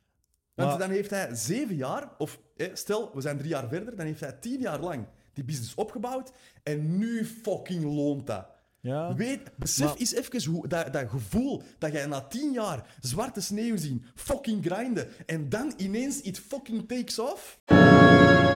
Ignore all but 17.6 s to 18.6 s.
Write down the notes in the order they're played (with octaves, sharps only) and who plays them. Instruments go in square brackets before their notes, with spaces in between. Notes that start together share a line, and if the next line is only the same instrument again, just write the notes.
[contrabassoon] E1 [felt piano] A#1 F#2 [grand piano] D3 F3 [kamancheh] C#5 F5